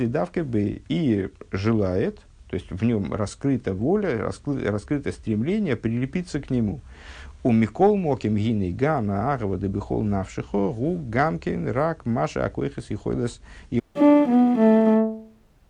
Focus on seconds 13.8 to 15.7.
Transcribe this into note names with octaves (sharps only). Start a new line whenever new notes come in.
D4
B3
A3